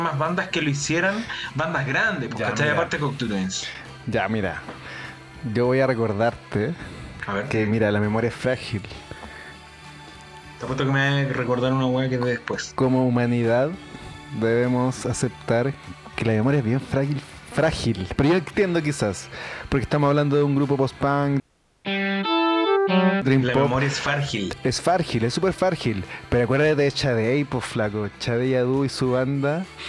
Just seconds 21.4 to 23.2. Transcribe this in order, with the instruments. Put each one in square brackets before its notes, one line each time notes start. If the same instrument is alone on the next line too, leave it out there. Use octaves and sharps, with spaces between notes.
[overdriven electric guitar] G3
[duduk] E4 [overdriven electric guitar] A4
[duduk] G4
[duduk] F#3 [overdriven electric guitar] G3